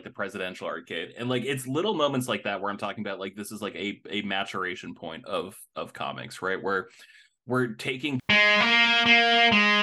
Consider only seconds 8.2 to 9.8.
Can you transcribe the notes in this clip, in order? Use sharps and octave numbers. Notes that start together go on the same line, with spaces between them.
G#3
A#3
A#3
G#3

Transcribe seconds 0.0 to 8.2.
the presidential arcade. And like it's little moments like that where I'm talking about like this is like a a maturation point of of comics, right? Where we're taking